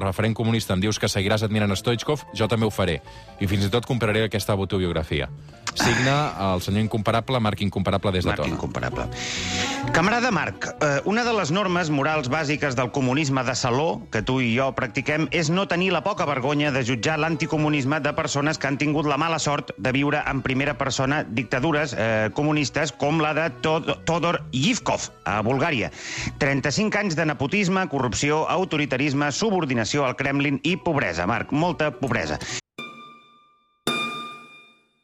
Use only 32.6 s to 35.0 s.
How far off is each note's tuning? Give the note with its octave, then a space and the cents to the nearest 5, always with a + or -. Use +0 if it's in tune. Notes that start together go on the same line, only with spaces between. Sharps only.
D6 +25
D6 +45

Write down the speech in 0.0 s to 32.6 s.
referent comunista, em dius que seguiràs admirant Stoichkov, jo també ho faré. I fins i tot compraré aquesta autobiografia. Signa el senyor incomparable, Marc Incomparable des de Marc Tona. incomparable. Camarada Marc, eh, una de les normes morals bàsiques del comunisme de saló que tu i jo practiquem és no tenir la poca vergonya de jutjar l'anticomunisme de persones que han tingut la mala sort de viure en primera persona dictadures eh, comunistes com la de Tod Todor Yivkov, a Bulgària. 35 anys de nepotisme, corrupció, autoritarisme, subordinació al Kremlin i pobresa, Marc, molta pobresa.